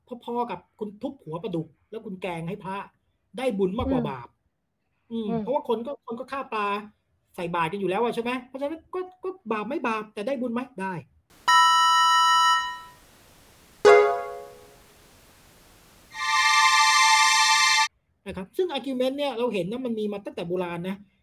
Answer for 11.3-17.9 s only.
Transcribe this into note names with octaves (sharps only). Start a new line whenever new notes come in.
B5 E6 A#6
G#4 B4 C#5 F5
A5 C6 D6 A#6 C7